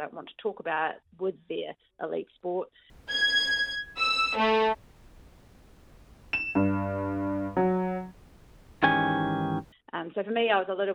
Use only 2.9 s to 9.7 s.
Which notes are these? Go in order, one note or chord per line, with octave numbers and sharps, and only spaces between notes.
G#6
E6
A3
E7
G2
F#3
G#2 D#3 E3 C#4 G4 G#5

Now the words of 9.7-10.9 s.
Um, so for me, I was a little